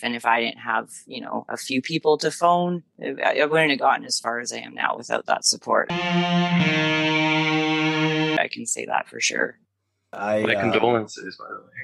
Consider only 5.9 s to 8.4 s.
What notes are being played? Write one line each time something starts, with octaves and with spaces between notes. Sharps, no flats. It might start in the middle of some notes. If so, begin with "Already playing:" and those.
Already playing: F3
D#3